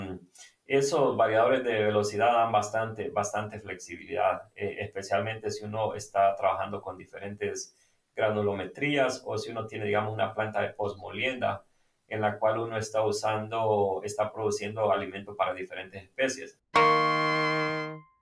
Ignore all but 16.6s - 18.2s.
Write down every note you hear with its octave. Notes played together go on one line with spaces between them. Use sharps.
D#3 A#3 C6 C#6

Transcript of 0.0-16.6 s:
esos variadores de velocidad dan bastante, bastante flexibilidad, eh, especialmente si uno está trabajando con diferentes granulometrías o si uno tiene, digamos, una planta de postmolienda en la cual uno está usando, está produciendo alimento para diferentes especies.